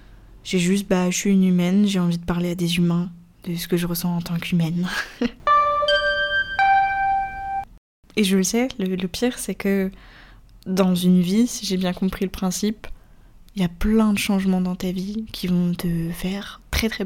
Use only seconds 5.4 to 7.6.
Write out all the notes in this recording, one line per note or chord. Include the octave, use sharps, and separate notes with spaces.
D5
G6
G5